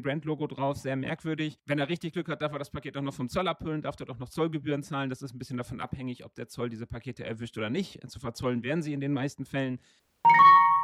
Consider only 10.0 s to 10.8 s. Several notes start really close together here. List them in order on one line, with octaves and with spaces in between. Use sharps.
A#5 C#7 A#6 C#6